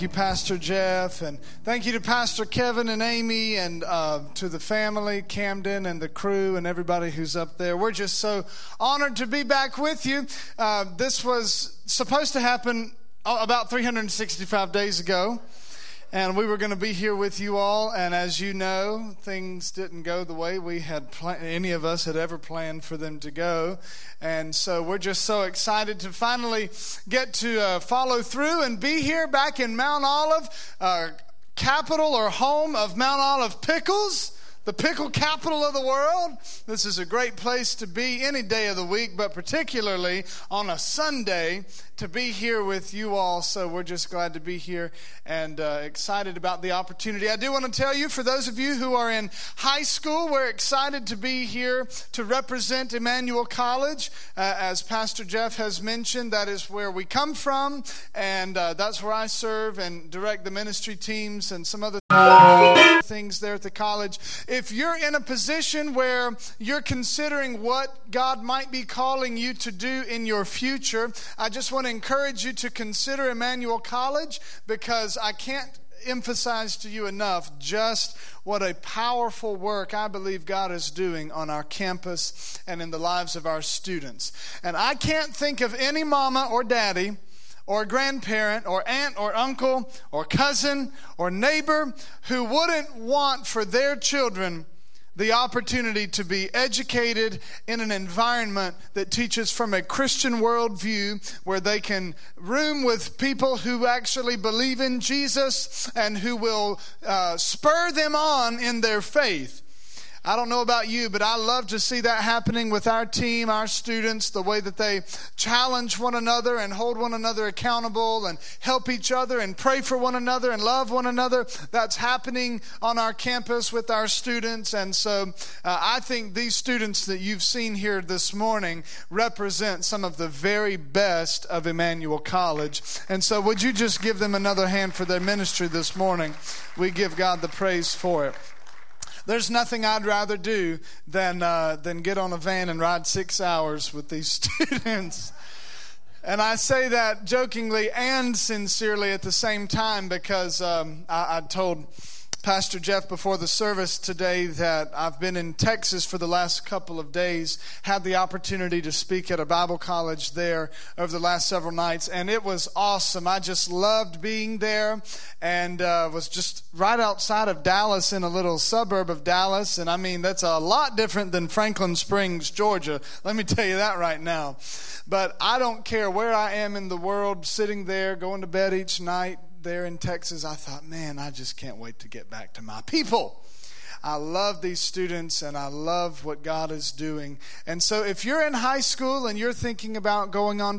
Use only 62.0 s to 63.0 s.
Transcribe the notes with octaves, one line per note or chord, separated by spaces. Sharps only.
F#3 D#6 F6
C5 A#5
F3
G#4 D#7 F#7
E4 F4 D#5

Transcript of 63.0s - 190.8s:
things there at the college. If you're in a position where you're considering what God might be calling you to do in your future, I just want to encourage you to consider consider Emmanuel College because I can't emphasize to you enough just what a powerful work I believe God is doing on our campus and in the lives of our students. And I can't think of any mama or daddy or grandparent or aunt or uncle or cousin or neighbor who wouldn't want for their children the opportunity to be educated in an environment that teaches from a Christian worldview where they can room with people who actually believe in Jesus and who will uh, spur them on in their faith. I don't know about you, but I love to see that happening with our team, our students, the way that they challenge one another and hold one another accountable and help each other and pray for one another and love one another. That's happening on our campus with our students. And so uh, I think these students that you've seen here this morning represent some of the very best of Emmanuel College. And so would you just give them another hand for their ministry this morning? We give God the praise for it. There's nothing I'd rather do than, uh, than get on a van and ride six hours with these students. And I say that jokingly and sincerely at the same time because um, I, I told Pastor Jeff before the service today that I've been in Texas for the last couple of days, had the opportunity to speak at a Bible college there over the last several nights, and it was awesome. I just loved being there and uh, was just right outside of Dallas in a little suburb of Dallas. And I mean, that's a lot different than Franklin Springs, Georgia. Let me tell you that right now. But I don't care where I am in the world, sitting there, going to bed each night, there in Texas, I thought, man, I just can't wait to get back to my people. I love these students and I love what God is doing. And so, if you're in high school and you're thinking about going on